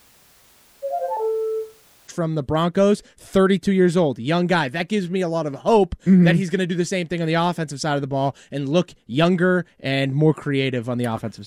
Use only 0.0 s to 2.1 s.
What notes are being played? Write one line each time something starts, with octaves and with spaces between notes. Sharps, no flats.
C#5
F5
C5
A5
A4